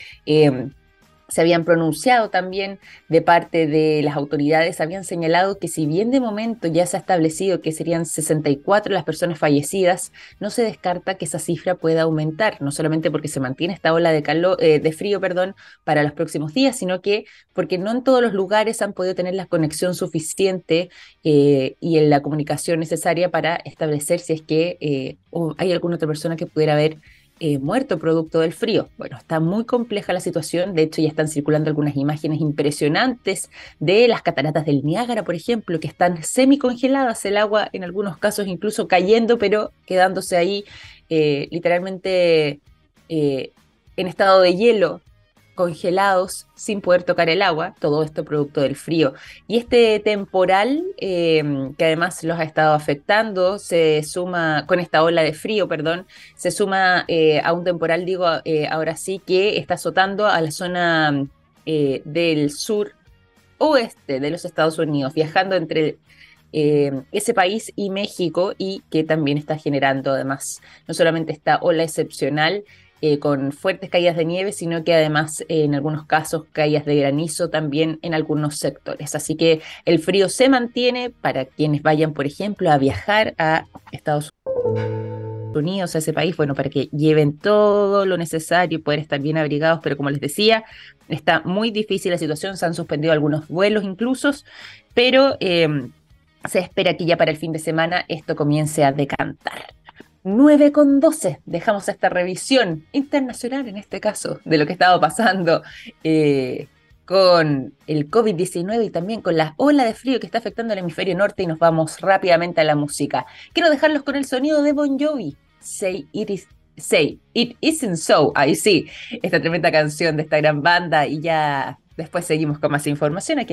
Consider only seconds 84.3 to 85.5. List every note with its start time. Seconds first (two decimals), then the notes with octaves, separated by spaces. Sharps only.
84.46 C5
84.56 B4
84.65 A2 A4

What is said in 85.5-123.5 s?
Unidos, a ese país, bueno, para que lleven todo lo necesario y poder estar bien abrigados, pero como les decía, está muy difícil la situación, se han suspendido algunos vuelos incluso, pero em, se espera que ya para el fin de semana esto comience a decantar. 9 con 12. Dejamos esta revisión internacional, en este caso, de lo que estaba pasando eh, con el COVID-19 y también con la ola de frío que está afectando el hemisferio norte y nos vamos rápidamente a la música. Quiero dejarlos con el sonido de Bon Jovi. Say it is. Say, It Isn't So, ahí sí, esta tremenda canción de esta gran banda y ya después seguimos con más información aquí